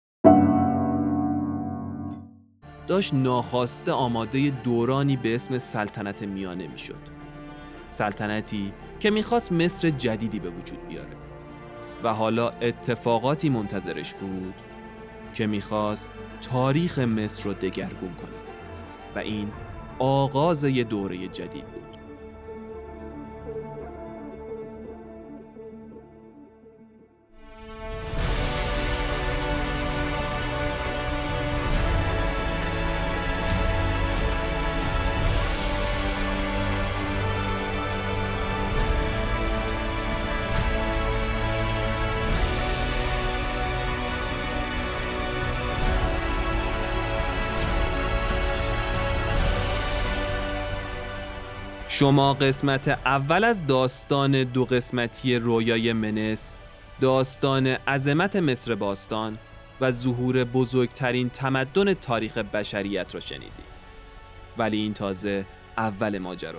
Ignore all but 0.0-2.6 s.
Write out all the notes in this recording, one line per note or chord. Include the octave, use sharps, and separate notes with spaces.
F#1 G2 E5 F#5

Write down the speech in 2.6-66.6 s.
داشت ناخواسته آماده دورانی به اسم سلطنت میانه می‌شد. سلطنتی که می‌خواست مصر جدیدی به وجود بیاره. و حالا اتفاقاتی منتظرش بود که می‌خواست تاریخ مصر رو دگرگون کنه. و این آغاز یه دوره جدید بود. شما قسمت اول از داستان دو قسمتی رویای منس داستان عظمت مصر باستان و ظهور بزرگترین تمدن تاریخ بشریت را شنیدید. ولی این تازه اول ماجرا